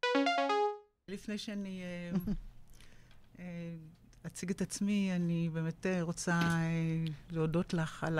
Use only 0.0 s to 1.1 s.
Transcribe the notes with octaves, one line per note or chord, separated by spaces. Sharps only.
B4
C#4
F5
C#4
G#4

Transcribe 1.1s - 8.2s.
לפני שאני אה, אה, אציג את עצמי, אני באמת רוצה להודות לך על,